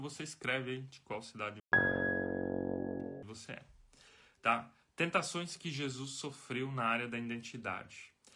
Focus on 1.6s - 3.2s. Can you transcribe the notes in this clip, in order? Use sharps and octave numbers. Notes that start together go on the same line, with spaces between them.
F#1 G#6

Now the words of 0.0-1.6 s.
você escreve aí de qual cidade